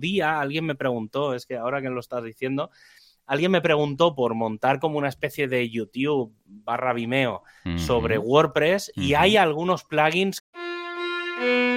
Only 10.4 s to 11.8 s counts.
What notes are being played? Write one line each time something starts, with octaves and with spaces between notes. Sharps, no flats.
F4
F4
B3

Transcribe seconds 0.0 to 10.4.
día alguien me preguntó, es que ahora que lo estás diciendo, alguien me preguntó por montar como una especie de YouTube barra Vimeo sobre WordPress y hay algunos plugins